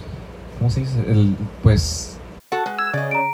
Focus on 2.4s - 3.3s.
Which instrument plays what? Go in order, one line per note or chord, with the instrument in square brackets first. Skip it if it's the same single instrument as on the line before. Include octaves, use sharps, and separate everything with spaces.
[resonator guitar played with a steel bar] F#4 A4 F#5
G#3 B4
[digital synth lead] E6 [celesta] G#6
[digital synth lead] C#3 [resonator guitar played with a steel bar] D5 D#5
[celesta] A#5 D7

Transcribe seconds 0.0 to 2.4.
¿cómo se dice? El, pues